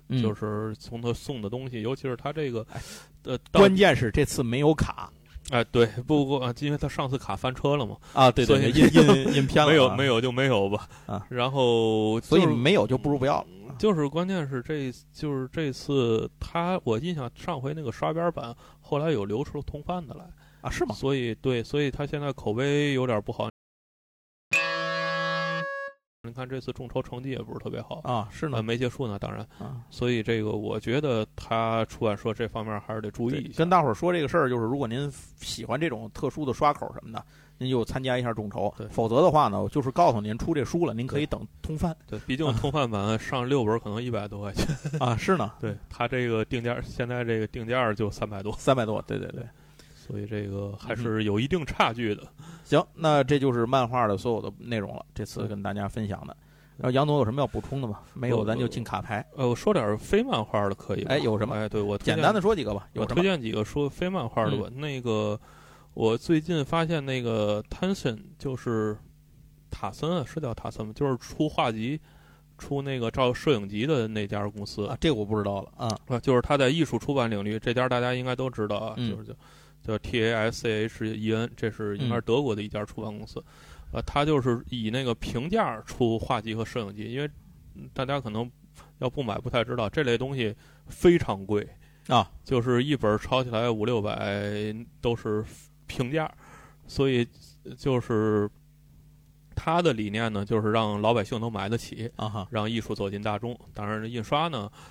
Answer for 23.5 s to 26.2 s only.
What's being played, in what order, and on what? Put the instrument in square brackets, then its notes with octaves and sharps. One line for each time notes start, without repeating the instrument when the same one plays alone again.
[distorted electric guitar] E3 [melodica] C#5 [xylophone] D#7 E7